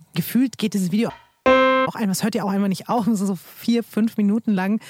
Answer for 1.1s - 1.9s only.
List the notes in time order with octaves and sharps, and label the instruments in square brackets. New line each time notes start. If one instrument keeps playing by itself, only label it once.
[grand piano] C4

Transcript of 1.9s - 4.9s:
auch ein, das hört ja auch einfach nicht auf, so vier, fünf Minuten lang,